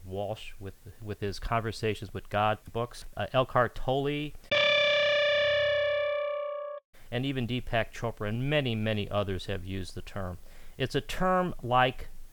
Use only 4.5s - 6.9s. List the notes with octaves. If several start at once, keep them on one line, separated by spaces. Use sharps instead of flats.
C#5 D5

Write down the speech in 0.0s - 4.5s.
Walsch with with his Conversations with God books, uh, Eckhart Tolle,